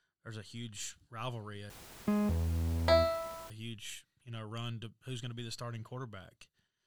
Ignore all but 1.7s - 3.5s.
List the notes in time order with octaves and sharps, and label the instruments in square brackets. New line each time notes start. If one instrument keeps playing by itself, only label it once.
[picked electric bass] G#3
E2
[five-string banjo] E4